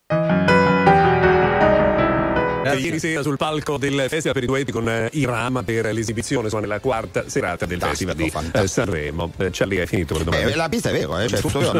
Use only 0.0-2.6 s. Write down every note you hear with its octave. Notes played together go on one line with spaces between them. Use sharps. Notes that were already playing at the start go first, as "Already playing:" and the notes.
E3 D#5
F#2
F#2 B4
F#2
E2 G4
B2
E1 F#4
E1
C2 D#4
C2
C3 E4
C3
E1 B4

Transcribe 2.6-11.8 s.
Grazie. Ieri sera sul palco del Festival per i duetti con eh, Iram per l'esibizione, insomma, nella quarta serata del Festival di fantastico. eh, Sanremo. Eh, Charlie, hai finito le Eh, domande? la pista è vero, eh, cioè, tutto vero.